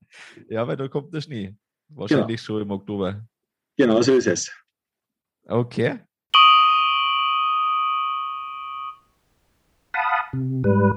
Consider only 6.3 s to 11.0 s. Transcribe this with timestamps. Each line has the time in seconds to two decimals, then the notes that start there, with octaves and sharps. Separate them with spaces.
6.34 C#6 D#6 D7 D#7 F#7 G7
9.94 F5 F#5 A5 B5 D#6
10.33 C3
10.64 G#2 G3 B4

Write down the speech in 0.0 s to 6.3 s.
Ja, weil da kommt der Schnee. Wahrscheinlich genau. schon im Oktober. Genau, so ist es. Okay.